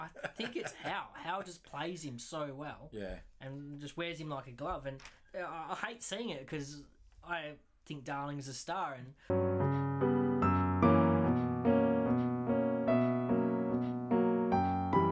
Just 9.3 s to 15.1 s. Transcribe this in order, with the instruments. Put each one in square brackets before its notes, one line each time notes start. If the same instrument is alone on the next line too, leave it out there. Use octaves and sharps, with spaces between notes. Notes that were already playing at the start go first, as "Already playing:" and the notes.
Already playing: [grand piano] G2 F#3 C#4
C#3
G3 B3
F#2 E6
E3 A#3 C#4 D6
B2
A#3 C#4
B2
A#3 C#4
B2 E5
F#3 A#3 C#4
B2
F#3 A#3
F#2 G5
E3 G3 B5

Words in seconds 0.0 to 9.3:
I think it's Howe. Howe just plays him so well yeah and just wears him like a glove. And uh, I I hate seeing it because I think Darling's a star and